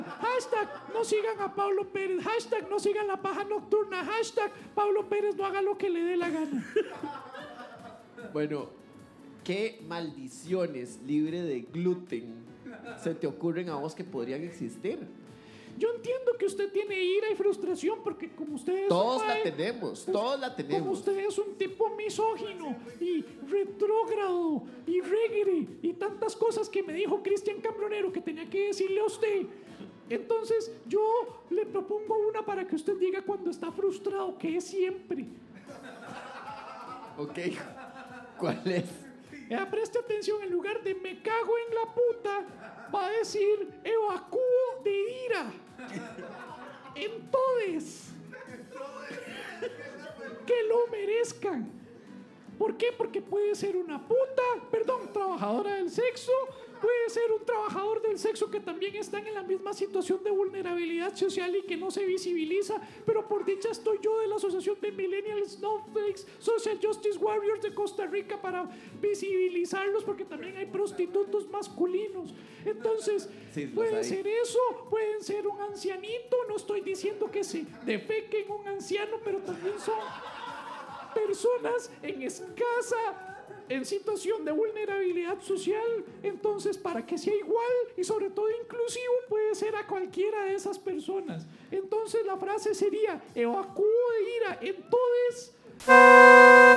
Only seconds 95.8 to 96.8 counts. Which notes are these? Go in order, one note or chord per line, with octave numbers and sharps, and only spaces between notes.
B3 C5